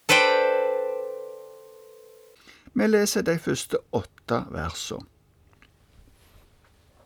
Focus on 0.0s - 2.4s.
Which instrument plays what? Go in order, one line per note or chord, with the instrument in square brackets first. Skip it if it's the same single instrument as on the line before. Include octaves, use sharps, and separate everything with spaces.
[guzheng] A4 B4 C5 D5 G5